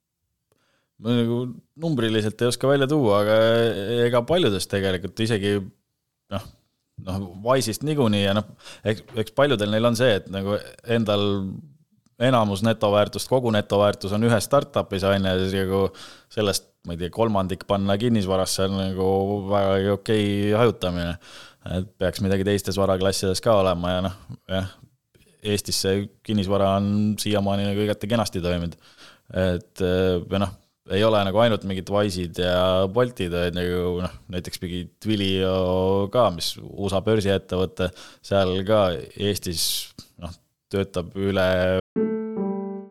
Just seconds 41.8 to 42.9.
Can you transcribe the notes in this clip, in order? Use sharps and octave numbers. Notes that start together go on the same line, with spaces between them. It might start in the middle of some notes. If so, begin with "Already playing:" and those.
A3
G3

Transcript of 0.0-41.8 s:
ma nagu numbriliselt ei oska välja tuua, aga ega paljudest tegelikult isegi noh noh, Wise'ist niikuinii ja noh, eks, eks paljudel neil on see, et nagu endal enamus netoväärtust, kogu netoväärtus on ühes startup'is on ju, siis nagu sellest, ma ei tea, kolmandik panna kinnisvarasse on nagu vägagi okei hajutamine. et peaks midagi teistes varaklassides ka olema ja noh, jah, Eestis see kinnisvara on siiamaani nagu igati kenasti toiminud. et ja noh ei ole nagu ainult mingid Wise'id ja Boltid, vaid nagu noh, näiteks mingi Twilio ka, mis USA börsiettevõte, seal ka Eestis noh, töötab üle